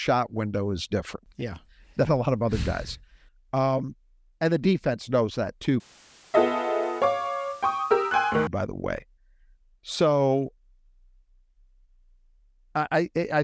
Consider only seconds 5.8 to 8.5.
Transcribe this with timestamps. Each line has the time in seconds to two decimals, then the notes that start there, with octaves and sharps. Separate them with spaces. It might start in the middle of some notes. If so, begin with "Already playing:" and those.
6.34 B3 F4 G#4 A4 D#5 E5
7.02 C#5 F5 D6
7.63 G5 C#6 D#6
7.91 G4 A#4 E6
8.11 G5 G#5 C6 F#6
8.32 D2 D#3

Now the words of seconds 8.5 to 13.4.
by the way. So I, I I